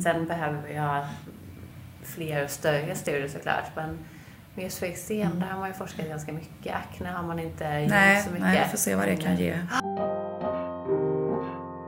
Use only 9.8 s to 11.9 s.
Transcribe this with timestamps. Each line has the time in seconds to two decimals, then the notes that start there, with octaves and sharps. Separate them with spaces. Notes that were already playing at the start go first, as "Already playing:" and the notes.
Already playing: G2 G5
9.97 F3 D#5
10.41 F2 D#5
10.85 C3 D#3
11.29 F2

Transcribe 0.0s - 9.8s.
sen behöver vi ha fler och större studier såklart. Men just för eksem, där har man ju forskat ganska mycket. Akne har man inte gjort Nej, så mycket. nej, vi får se vad det kan ge